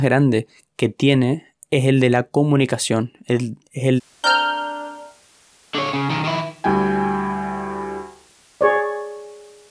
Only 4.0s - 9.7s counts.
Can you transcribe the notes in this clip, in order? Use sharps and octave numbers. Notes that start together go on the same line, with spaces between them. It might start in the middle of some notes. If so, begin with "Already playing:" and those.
A3 C4 D4 A#4 F6 G6
D3 C#5
C#3
B1 D#3
D#3 E4
D2 G3 E4 G5 G#5
G#4 C#5 D5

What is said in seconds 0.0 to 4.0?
grande que tiene es el de la comunicación, es el